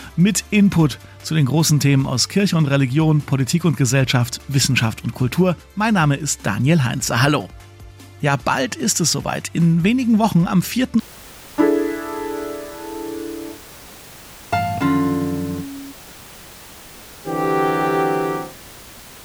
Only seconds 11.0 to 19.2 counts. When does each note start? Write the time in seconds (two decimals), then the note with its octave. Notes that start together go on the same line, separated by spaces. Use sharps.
11.58 D4 E4 G#4 A4
14.52 A1 G2 F5 A5
14.81 F#2 D3 D#3 F3 C#4 F4
17.27 D3 E3 F#3 C4 G4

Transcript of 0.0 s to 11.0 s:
mit Input zu den großen Themen aus Kirche und Religion, Politik und Gesellschaft, Wissenschaft und Kultur. Mein Name ist Daniel Heinze. Hallo. Ja, bald ist es soweit. In wenigen Wochen, am 4.